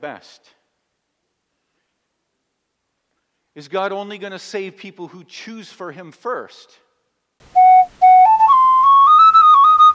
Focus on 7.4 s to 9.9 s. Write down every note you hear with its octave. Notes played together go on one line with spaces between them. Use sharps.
F#5
F#5
A5
A5
C#6
C6
C#6
D#6
E6
E6
D#6
C#6
D#6
D#6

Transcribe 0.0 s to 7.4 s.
best? Is God only going to save people who choose for Him first?